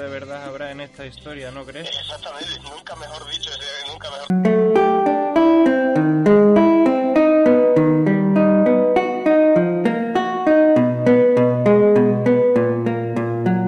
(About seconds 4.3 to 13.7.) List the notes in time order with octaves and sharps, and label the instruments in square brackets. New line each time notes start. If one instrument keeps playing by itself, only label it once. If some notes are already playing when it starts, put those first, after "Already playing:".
Already playing: [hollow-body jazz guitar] F#3
A3
G4
D4
E4
C4
D#3
G#3
E4
C4
D#4
B3
D#3
G3
D#4
B3
F#4
D#4
F3
A#3
F#4
D#4
B2
B3
B2
G#3
B2
B3
A#2
A#3
A#2
F#3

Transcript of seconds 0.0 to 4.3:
de verdad habrá en esta historia, ¿no crees? Exactamente, nunca mejor dicho, ese- nunca mejor